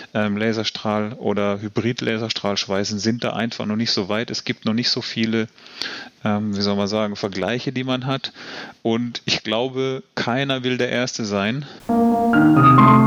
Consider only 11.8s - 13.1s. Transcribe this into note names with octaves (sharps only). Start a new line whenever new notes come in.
A#3
A#3
D#3 F6
C3 D#6
A3 C6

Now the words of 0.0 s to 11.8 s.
ähm, Laserstrahl oder Hybrid-Laserstrahlschweißen sind da einfach noch nicht so weit. Es gibt noch nicht so viele, ähm, wie soll man sagen, Vergleiche, die man hat. Und ich glaube, keiner will der Erste sein